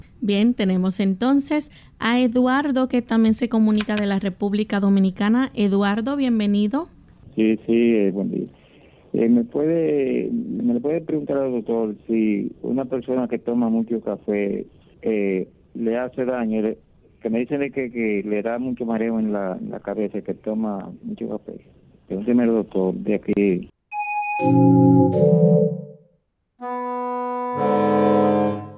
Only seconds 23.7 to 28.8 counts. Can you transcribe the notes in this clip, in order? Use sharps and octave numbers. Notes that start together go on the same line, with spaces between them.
G#5
G#2 B2 F3 C#4
D3 E3 F3 G3
B3
G#2 D3